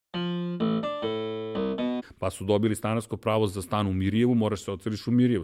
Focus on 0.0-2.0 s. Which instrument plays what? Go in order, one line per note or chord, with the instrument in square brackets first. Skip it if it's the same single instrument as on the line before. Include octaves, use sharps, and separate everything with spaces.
[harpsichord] F3
A1
D4
A2
C2
B2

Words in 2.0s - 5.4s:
pa su dobili stanarsko pravo za stan u Mirjevu, moraš se oceliš u Mirjevu.